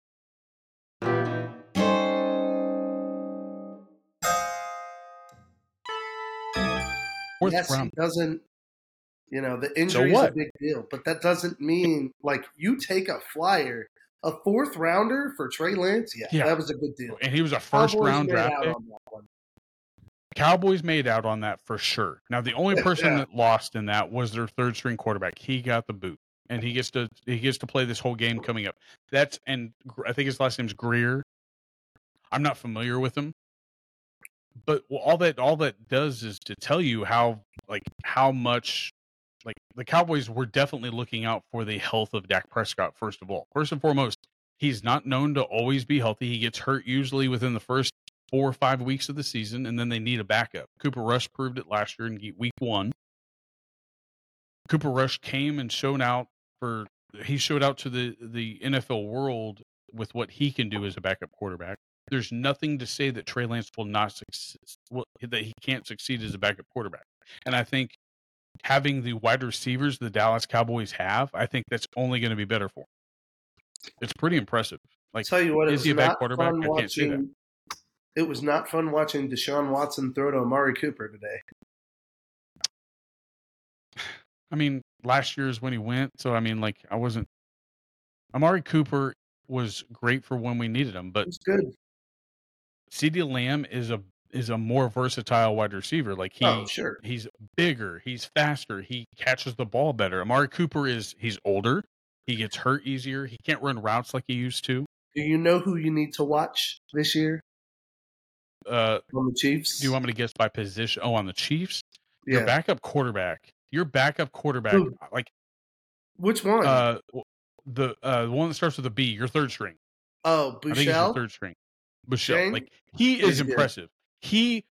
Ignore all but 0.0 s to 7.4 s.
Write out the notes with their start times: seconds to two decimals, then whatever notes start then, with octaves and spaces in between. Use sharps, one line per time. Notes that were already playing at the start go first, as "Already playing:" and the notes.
1.02 A#2 C#3 E3 B3 G4
1.25 E3 D#4
1.75 G3 C#4 D#4 A4 C5
4.23 C5 D#5 F5 F#5 G#5
5.85 A4 B5
6.53 C2 A4 E5 D6 D#6 G#6
6.76 G5 D7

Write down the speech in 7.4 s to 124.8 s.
Yes, round- he doesn't. You know, the injury is a big deal, but that doesn't mean like you take a flyer, a fourth rounder for Trey Lance. Yeah, Yeah. that was a good deal. And he was a first Cowboys round draft pick. on. Cowboys made out on that for sure. Now the only person Yeah. that lost in that was their third string quarterback. He got the boot, and he gets to he gets to play this whole game coming up. That's and I think his last name's Grier. I'm not familiar with him, but all that all that does is to tell you how like how much like the Cowboys were definitely looking out for the health of Dak Prescott first of all. First and foremost, he's not known to always be healthy. He gets hurt usually within the first four or five weeks of the season, and then they need a backup. Cooper Rush proved it last year in week one. Cooper Rush came and showed out for he showed out to the the NFL world with what he can do as a backup quarterback. There's nothing to say that Trey Lance will not succeed, well, that he can't succeed as a backup quarterback. And I think having the wide receivers the Dallas Cowboys have, I think that's only going to be better for. Him. It's pretty impressive. Like, tell you what, is he a bad quarterback? I can't say that. It was not fun watching Deshaun Watson throw to Amari Cooper today. I mean, last year is when he went, so I mean, like, I wasn't. Amari Cooper was great for when we needed him, but It was good. CeeDee Lamb is a is a more versatile wide receiver. Like he oh, sure. he's bigger, he's faster, he catches the ball better. Amari Cooper is he's older, he gets hurt easier, he can't run routes like he used to. Do you know who you need to watch this year Uh, on the Chiefs? do you want me to guess by position? Oh, on the Chiefs, yeah. your backup quarterback, your backup quarterback, Who? like Which one? uh the uh the one that starts with a B, your third string. oh, I think he's your Buechele. third string. Buechele. Like he He's is good. impressive. He